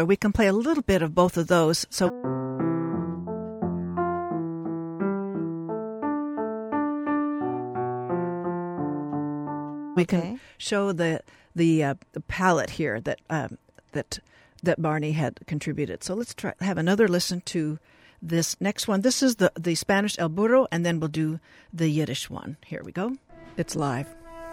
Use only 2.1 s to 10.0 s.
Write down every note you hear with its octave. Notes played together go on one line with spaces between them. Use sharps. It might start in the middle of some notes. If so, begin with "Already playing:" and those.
Already playing: B3
C3
E3
F2
A3
F2
F4
E3
E3
G3
E3
A3
D4
A3
D4
D4
B2
B2
F3
F3
D3
D3
D4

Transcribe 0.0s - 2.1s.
We can play a little bit of both of those, so okay.